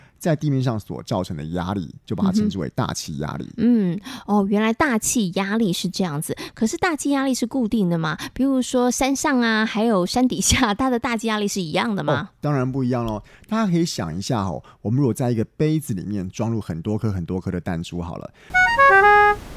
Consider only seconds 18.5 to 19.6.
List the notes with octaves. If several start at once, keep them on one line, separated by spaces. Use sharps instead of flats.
F#5
A#5
C#5
G4
G#4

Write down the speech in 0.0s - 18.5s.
在地面上所造成的压力，就把它称之为大气压力。嗯，哦，原来大气压力是这样子。可是大气压力是固定的吗？比如说山上啊，还有山底下，它的大气压力是一样的吗？哦，当然不一样喽。大家可以想一下哦，我们如果在一个杯子里面装入很多颗很多颗的弹珠，好了，